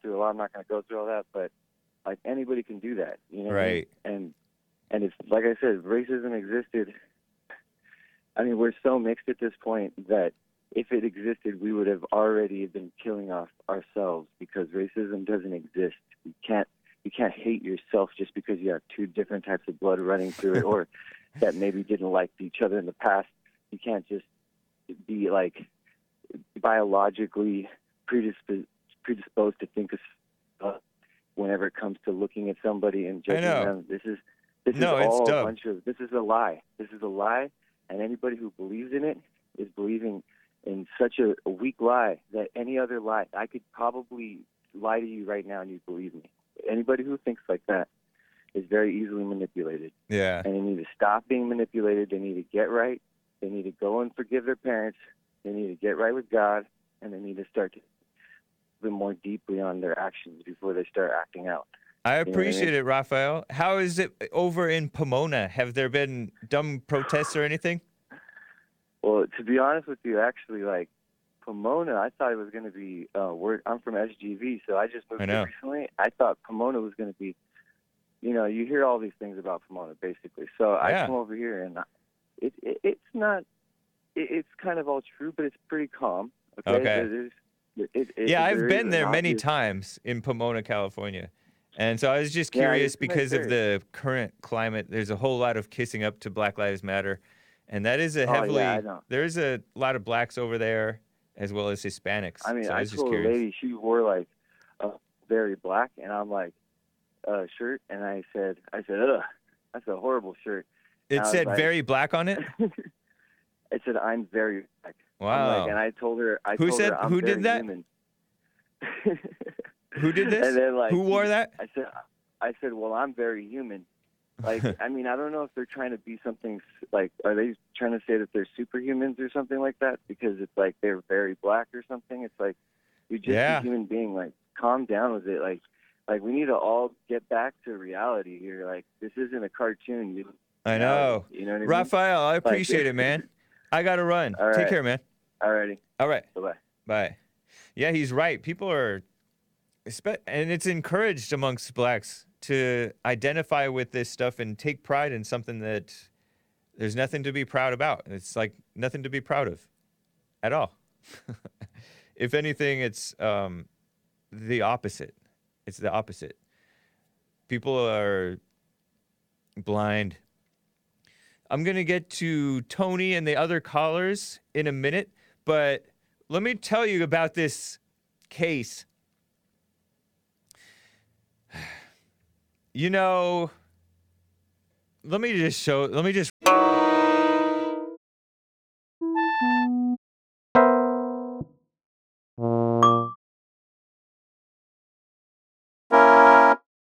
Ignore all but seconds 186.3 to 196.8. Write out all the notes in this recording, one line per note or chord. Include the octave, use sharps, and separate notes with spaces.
F#3 D#4 E4 A#4 B4
E4
A5
B3
B3 A#4 C5 E5
A#2
D6
A#3 C#4 E4 A#4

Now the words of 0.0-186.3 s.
through a lot i'm not going to go through all that but like anybody can do that you know what I mean? Right. and and if like i said racism existed i mean we're so mixed at this point that if it existed we would have already been killing off ourselves because racism doesn't exist you can't you can't hate yourself just because you have two different types of blood running through it or that maybe didn't like each other in the past you can't just be like biologically predisposed predisposed to think of uh, whenever it comes to looking at somebody and judging them. This is this No, is all a dumb. bunch of this is a lie. This is a lie, and anybody who believes in it is believing in such a, a weak lie that any other lie I could probably lie to you right now and you believe me. Anybody who thinks like that is very easily manipulated Yeah. and they need to stop being manipulated. They need to get right They need to go and forgive their parents. They need to get right with God, and they need to start to bit more deeply on their actions before they start acting out. I know I appreciate mean? it, Raphael. How is it over in Pomona? Have there been dumb protests or anything? Well, to be honest with you, actually, like Pomona, I thought it was going to be. Uh, I'm from SGV, so I just moved I here recently. I thought Pomona was going to be. You know, you hear all these things about Pomona, basically. So Yeah. I come over here, and I- it, it it's not. It, it's kind of all true, but it's pretty calm. Okay. Okay. There's- it- it- yeah, I've been there many obvious- times in Pomona, California. And so I was just curious a nice because of the current climate. There's a whole lot of kissing up to Black Lives Matter. And that is a Oh, yeah, heavily, there's a lot of blacks over there as well as Hispanics. I mean, so I I, was just told a curious. lady she wore like a very black, and I'm like, uh, shirt, and I said, I said, ugh, that's a horrible shirt. It said like- very black on it. it said, I'm very black. Wow. like, and I told her, I Who told said- her, I'm who did that? Human. Who did this? And then, like, Who wore that? I said, I said, well, I'm very human. Like, I mean, I don't know if they're trying to be something like, are they trying to say that they're superhumans or something like that? Because it's like they're very black or something. It's like you're just Yeah. a human being. Like, calm down with it. Like, like we need to all get back to reality here. Like, this isn't a cartoon. You, I know. You know what I mean? Raphael, I appreciate it, man. I got to run. Take care, man. Alrighty. All right. Bye bye. Bye. Yeah, he's right. People are, and it's encouraged amongst blacks to identify with this stuff and take pride in something that there's nothing to be proud about. It's like nothing to be proud of at all. if anything, it's um, the opposite. It's the opposite. People are blind. I'm going to get to Tony and the other callers in a minute, but let me tell you about this case. You know, let me just show, let me just